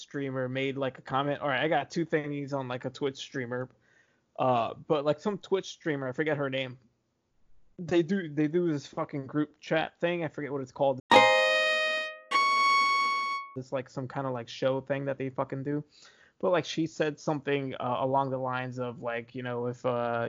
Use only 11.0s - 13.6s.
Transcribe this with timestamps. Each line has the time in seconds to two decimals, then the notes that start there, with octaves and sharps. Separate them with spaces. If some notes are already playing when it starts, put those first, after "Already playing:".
11.11 C5 D#5 G#5 A#5
12.32 C#6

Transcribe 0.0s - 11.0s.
streamer made like a comment. All right, I got two thingies on like a Twitch streamer, uh, but like some Twitch streamer, I forget her name, they do they do this fucking group chat thing. I forget what it's called.